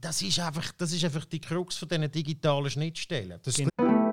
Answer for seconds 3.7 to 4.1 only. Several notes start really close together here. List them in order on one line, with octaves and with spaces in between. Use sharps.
B3 E4 G4 A3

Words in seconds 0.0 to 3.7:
Das ist einfach, das ist einfach die Krux von diesen digitalen Schnittstellen. Das Genau.